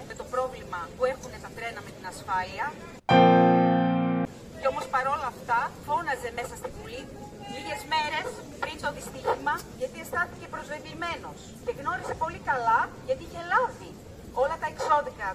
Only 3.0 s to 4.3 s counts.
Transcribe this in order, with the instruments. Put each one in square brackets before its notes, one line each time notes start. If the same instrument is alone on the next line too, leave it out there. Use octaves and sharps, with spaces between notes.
[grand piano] A#2 F3 C4 G5